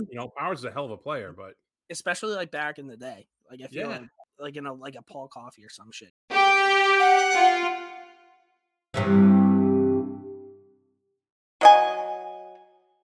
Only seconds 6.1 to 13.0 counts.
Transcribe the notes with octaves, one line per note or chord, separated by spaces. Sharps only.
G4
F#5
F4
G2 C3 E3
F#3 D#5 G#5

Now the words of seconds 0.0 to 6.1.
You know, Powers is a hell of a player, but especially like back in the day. Like I feel Yeah. like like in a like a Paul Coffey or some shit.